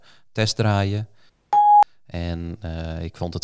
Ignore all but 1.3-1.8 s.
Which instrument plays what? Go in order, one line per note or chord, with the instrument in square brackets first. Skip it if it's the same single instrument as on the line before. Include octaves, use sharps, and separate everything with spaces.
[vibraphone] G#5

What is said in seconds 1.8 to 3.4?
En ik vond het